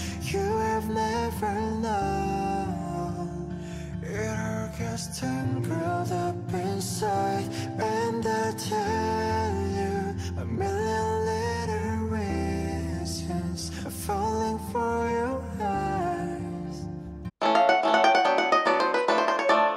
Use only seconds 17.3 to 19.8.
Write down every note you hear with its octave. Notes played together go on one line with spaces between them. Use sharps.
E3 A3 C#4
F5
F#5
E3 A3 C#4
F#5
G5
F#5
F#3 B3 D4 G5
F#5
D#5
F#3 B3 D4 D5
C5
B4
F3 A3 D4 B4
C5
C5
C#5
F3 A3 D4 D5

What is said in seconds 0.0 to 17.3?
you have never known. It all gets tangled up inside, and I tell you a million little reasons falling for your eyes.